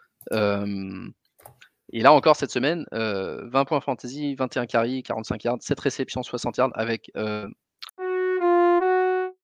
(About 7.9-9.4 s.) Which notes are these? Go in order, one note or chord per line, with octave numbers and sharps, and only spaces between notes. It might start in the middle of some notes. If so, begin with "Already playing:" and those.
F#4
F4
F#4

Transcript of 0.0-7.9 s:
Euh, et là encore cette semaine, euh, 20 points fantasy, 21 carry, 45 yards, 7 réceptions, 60 yards avec euh,